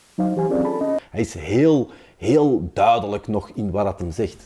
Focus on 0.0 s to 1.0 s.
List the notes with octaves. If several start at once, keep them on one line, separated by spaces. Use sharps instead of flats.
F#3 D#4 C5 F5
E3 G4 C5 G#5
C4 C#4 F4 G#4 A#4 D5
A4 A5 B5
C#4 D#5